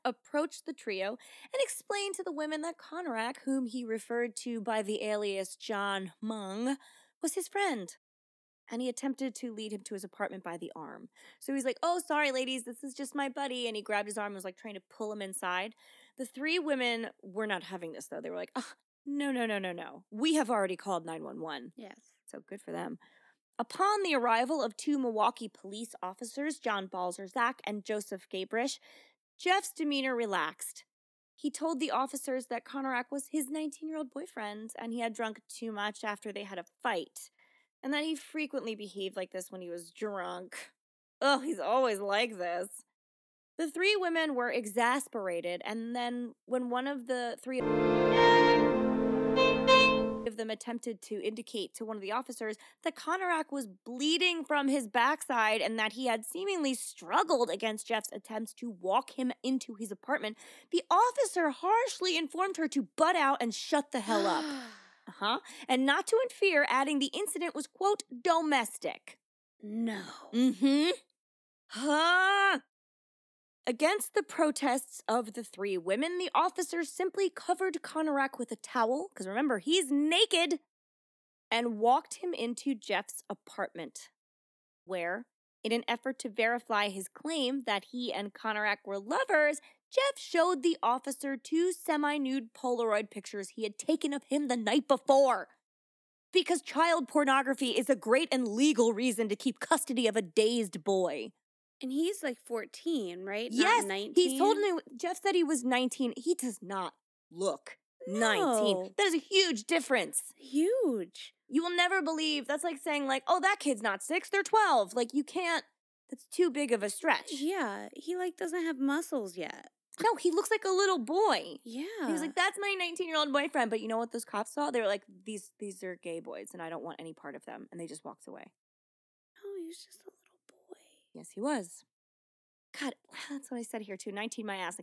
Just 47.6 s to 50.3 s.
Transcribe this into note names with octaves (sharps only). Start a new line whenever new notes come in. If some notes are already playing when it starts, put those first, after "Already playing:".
Already playing: D#3 A3 D4 F4 C5
A#4
D#3 A3 C4
C5
C5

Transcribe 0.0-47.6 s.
approached the trio and explained to the women that Konerak, whom he referred to by the alias John Mung, was his friend. And he attempted to lead him to his apartment by the arm. So he's like, Oh, sorry, ladies, this is just my buddy. And he grabbed his arm and was like trying to pull him inside. The three women were not having this, though. They were like, oh, No, no, no, no, no. We have already called 911. Yes. So good for them. Upon the arrival of two Milwaukee police officers, John Balzer, Balcerzak and Joseph Gabrish, Jeff's demeanor relaxed. He told the officers that Konerak was his 19 year old boyfriend and he had drunk too much after they had a fight, and that he frequently behaved like this when he was drunk. Oh, he's always like this. The three women were exasperated, and then when one of the three